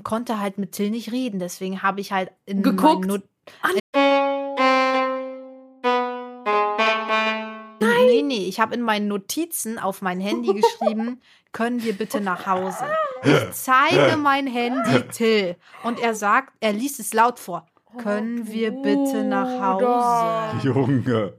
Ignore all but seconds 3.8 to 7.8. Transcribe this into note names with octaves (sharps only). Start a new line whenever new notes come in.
C#4
C4
B3
G#3
A3
A3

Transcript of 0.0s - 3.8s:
konnte halt mit Till nicht reden, deswegen habe ich halt in Geguckt? meinen Not Ah, in,